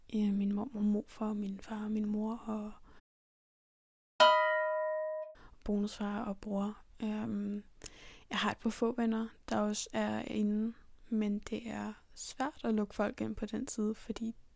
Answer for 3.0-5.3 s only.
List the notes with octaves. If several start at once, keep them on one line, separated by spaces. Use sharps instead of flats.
D#5 B5 F6